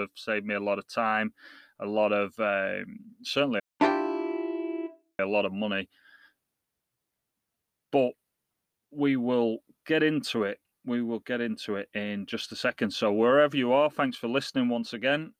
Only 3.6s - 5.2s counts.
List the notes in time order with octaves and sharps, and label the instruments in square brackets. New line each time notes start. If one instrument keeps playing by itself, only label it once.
[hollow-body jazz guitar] D4 E4 F4 G4 G5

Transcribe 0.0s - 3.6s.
have saved me a lot of time, a lot of um, certainly